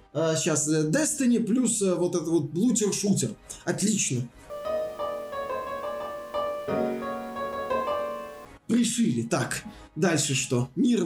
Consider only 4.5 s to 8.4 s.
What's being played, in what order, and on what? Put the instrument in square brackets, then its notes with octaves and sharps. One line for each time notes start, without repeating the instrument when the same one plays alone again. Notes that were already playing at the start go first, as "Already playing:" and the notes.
Already playing: [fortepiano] D5
D#5
D5
C#5
C5
C#5
D5
D5
D5
C#3 F#3 A#3 D#5
C#5
C#5
C#5
C5
D5